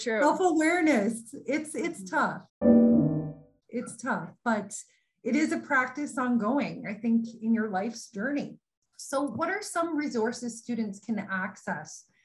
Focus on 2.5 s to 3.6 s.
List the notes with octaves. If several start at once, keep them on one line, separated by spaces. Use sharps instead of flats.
A#1 A#2 G3 B3 D#4 D5
G1 G2 D#3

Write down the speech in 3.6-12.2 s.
it's tough but it is a practice ongoing i think in your life's journey. So what are some resources students can access